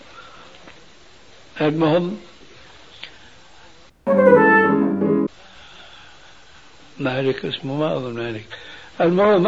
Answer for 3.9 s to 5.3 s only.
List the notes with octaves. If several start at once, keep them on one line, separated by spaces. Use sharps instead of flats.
G2 C#5
C5
E3 G#3 C#4 B4
A4
G2
E3 G#3 C#4
G2
E3 G#3 C#4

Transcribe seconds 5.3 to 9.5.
مالك اسمه ما أظن مالك. المهم